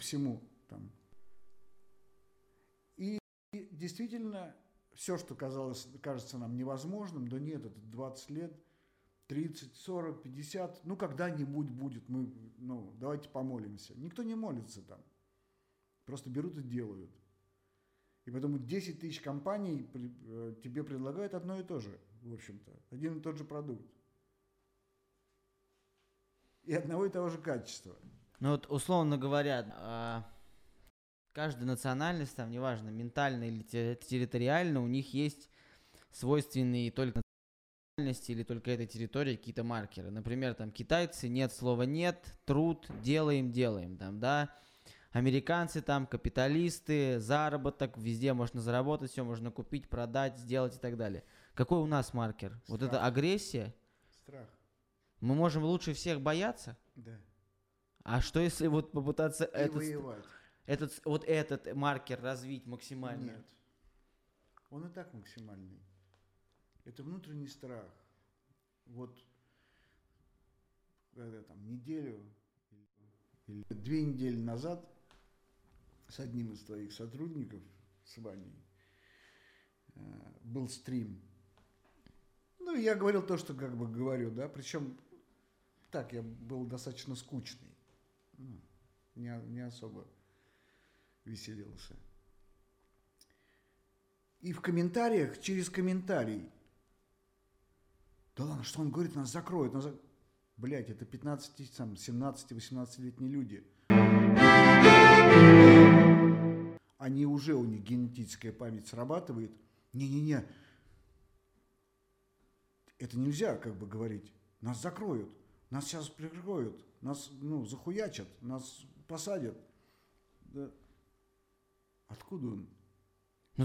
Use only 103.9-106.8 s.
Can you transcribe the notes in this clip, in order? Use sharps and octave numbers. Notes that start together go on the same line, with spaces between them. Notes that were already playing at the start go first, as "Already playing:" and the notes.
Already playing: A2 G3
C3 G3 E4 G4
F4 A4
A2 E3 G3 E4 G4
C4 E4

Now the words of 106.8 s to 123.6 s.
Они уже, у них генетическая память срабатывает. Не-не-не, это нельзя как бы говорить. Нас закроют, нас сейчас прикроют, нас ну, захуячат, нас посадят. Да. Откуда он? Ну